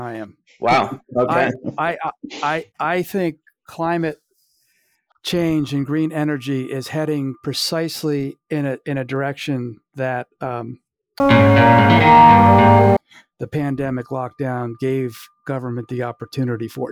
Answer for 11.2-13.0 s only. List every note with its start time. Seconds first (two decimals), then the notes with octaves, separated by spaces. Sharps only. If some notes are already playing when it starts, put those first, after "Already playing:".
Already playing: C#4
11.30 A#2
11.35 G#2
11.56 A#2 A#3
11.78 G#2
11.90 E3
12.01 D#3 A#3
12.29 G2
12.44 G3
12.58 G#2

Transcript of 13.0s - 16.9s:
the pandemic lockdown gave government the opportunity for.